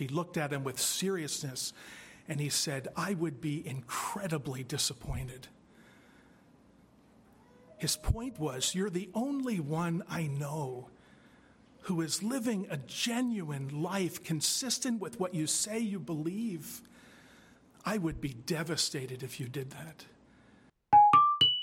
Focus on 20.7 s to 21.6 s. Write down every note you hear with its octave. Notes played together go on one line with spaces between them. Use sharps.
G#5
D6
F#7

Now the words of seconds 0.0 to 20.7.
He looked at him with seriousness and he said, I would be incredibly disappointed. His point was, You're the only one I know who is living a genuine life consistent with what you say you believe. I would be devastated if you did that.